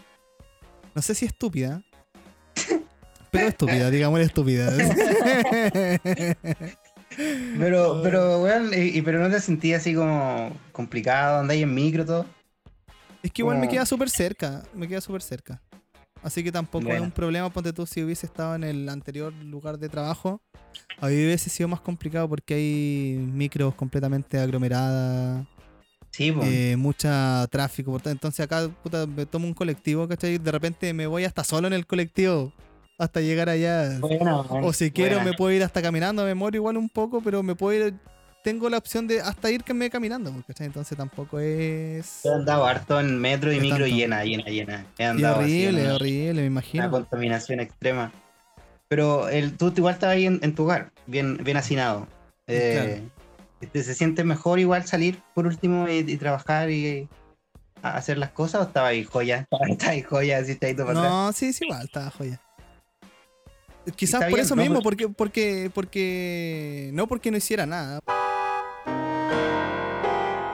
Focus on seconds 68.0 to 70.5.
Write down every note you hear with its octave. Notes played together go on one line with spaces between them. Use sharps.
G4 B4 D5 G#5 B5 D#6
F#2 C3 D#4
F#1 F3 G3 A#4 G6
F4 G4 G#4 B4